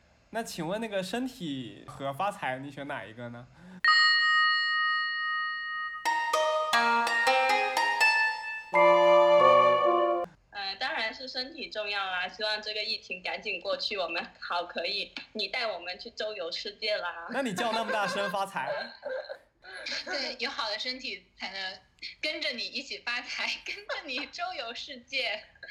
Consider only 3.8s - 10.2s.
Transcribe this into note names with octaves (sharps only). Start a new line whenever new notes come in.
D#6 A#6
A#5
D#5
A#3
A#5
C4
G#4
A#5
A5
F3 D5 A5 B5 C7
B2 C5 C#6
F4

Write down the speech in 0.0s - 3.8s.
那请问那个身体和发财，你选哪一个呢？